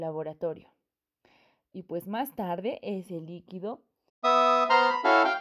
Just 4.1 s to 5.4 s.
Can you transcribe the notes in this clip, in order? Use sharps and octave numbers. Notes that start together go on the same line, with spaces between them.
B3 E5 D#6
B3 C5 A#5 C6 F6
B5
C#4 E4 F#4 A4 F5
F5 G5